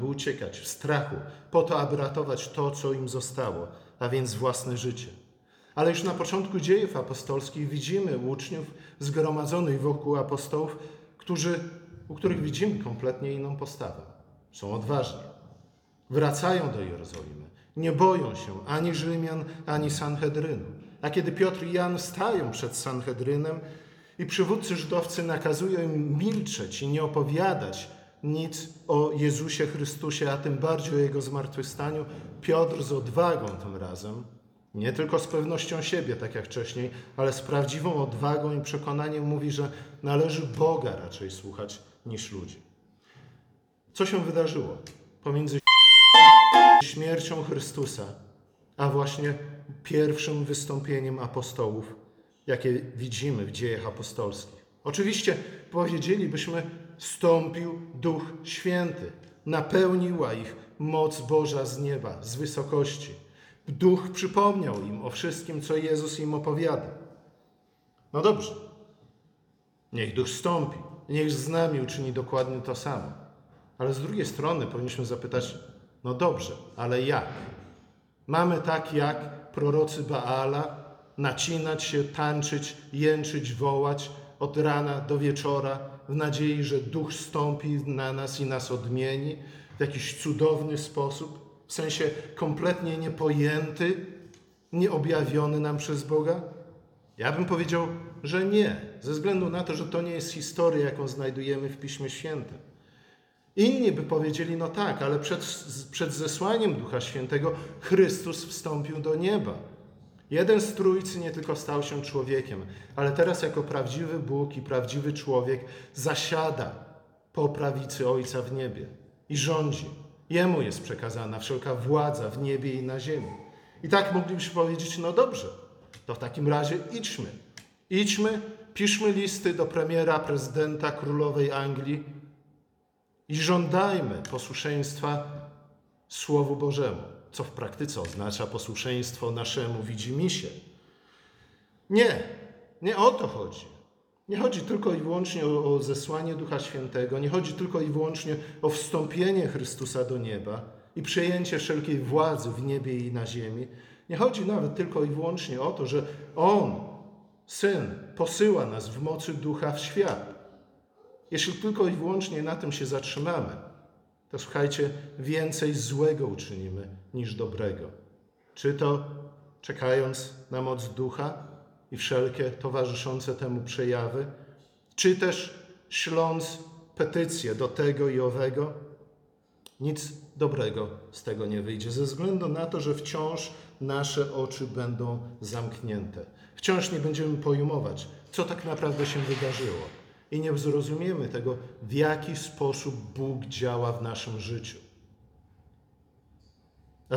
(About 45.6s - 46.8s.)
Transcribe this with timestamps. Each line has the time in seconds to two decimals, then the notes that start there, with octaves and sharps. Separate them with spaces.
45.68 C6
46.14 A5
46.52 F4 G#5 A5